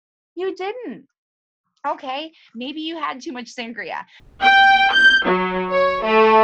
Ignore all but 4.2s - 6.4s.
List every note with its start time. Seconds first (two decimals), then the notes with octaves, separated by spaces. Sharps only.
4.43 G5
4.94 G6
5.28 F#3
5.71 C#5
6.04 A3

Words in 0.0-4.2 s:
You didn't. Okay, maybe you had too much sangria.